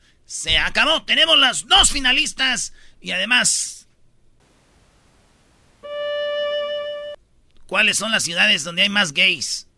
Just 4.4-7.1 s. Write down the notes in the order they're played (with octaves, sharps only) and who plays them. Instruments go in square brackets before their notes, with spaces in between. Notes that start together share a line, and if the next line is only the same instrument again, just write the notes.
[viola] D5